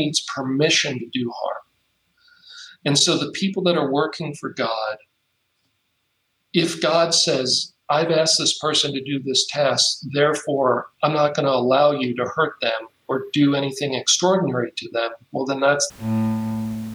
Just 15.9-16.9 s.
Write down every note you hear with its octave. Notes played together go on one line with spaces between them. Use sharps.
A2